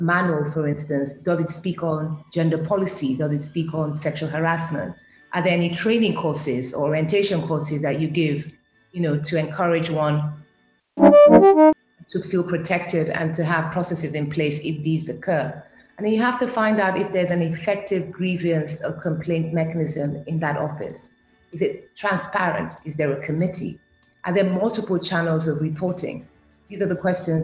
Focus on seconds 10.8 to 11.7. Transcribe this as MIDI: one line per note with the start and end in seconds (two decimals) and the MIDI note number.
11.00 11.07 55
11.00 11.07 61
11.00 11.07 62
11.00 11.07 64
11.12 11.25 74
11.29 11.36 54
11.29 11.36 58
11.29 11.36 63
11.41 11.50 67
11.55 11.69 63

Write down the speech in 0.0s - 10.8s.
manual, for instance? Does it speak on gender policy? Does it speak on sexual harassment? Are there any training courses or orientation courses that you give, you know, to encourage one